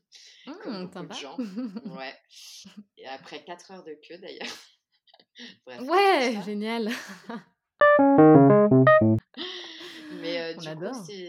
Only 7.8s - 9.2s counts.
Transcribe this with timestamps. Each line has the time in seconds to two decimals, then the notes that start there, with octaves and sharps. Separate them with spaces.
7.81 D5
7.99 C#4
8.18 D#3
8.35 C#3
8.50 G#3
8.71 C3
8.87 D#5
9.01 A2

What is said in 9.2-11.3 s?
Mais On du coup, adore.